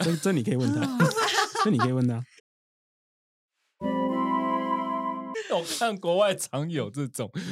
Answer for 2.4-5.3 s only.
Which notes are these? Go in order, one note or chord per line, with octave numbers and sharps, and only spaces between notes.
F#3 G#3 C4 D5 B5
E4 B5 C6